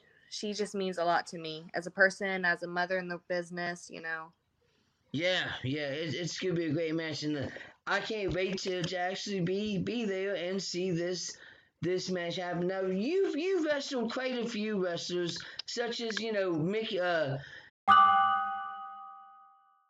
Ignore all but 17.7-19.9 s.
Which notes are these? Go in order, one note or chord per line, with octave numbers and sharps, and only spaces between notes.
G5 D6 D#6 F#6 F#7